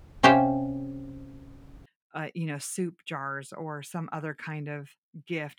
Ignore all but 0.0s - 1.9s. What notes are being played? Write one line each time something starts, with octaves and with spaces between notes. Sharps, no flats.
C3 C#4 G4 C5 F5 G5